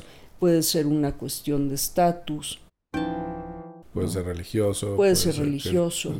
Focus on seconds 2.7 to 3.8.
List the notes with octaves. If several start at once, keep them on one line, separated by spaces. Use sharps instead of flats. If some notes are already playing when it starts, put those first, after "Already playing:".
D1 E3 F3 C#4 D#4 G5 A5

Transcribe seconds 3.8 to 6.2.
Puede ser religioso. Puede ser religioso.